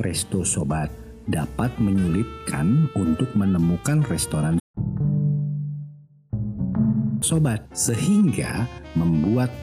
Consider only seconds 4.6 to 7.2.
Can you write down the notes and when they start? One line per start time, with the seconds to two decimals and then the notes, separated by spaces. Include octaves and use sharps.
4.77 A1 G2 B2 D#3
5.00 D3 G3
6.33 B1 A2 G#3
6.56 F1 B1 C3 F#3
6.76 A#2 C#3 G#3 A3